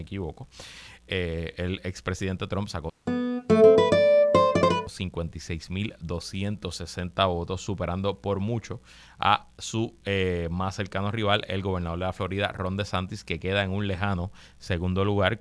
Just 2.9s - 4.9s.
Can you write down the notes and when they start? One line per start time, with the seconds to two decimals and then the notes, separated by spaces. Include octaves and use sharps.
3.07 B3
3.50 A3
3.64 C4
3.78 B4
3.92 D5
4.34 C5
4.55 D5
4.63 C5
4.70 B4